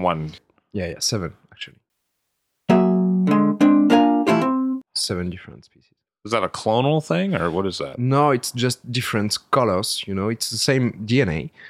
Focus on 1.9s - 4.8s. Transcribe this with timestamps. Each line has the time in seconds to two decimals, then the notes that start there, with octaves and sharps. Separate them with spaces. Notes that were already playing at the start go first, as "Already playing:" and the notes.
2.69 F#3 A#3 G#4 E5
3.27 D3 G#3
3.61 G#3 C4 D4
3.90 A#3 D4 F4 A#4 F5 G#5
4.27 E3 A3 E4 F4 G4
4.41 C4